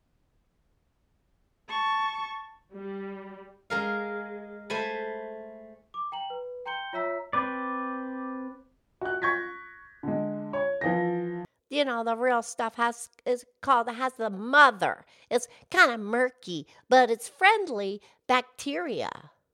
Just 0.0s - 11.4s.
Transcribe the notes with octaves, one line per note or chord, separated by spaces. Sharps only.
A5 C#6
G3
G#3 A#4 F5
A3 C5 G#5 B5
D6
G5 A#5 F#7
B4
G5 A#5 C6 G6 C#7 G7
F4 C#5 E5 A#5 E6 B6
C4 B4 D5
F#4 F#6
C#6 G6 G#6 A#6 B6
D3 G#3
C#5
E3 F3 A#6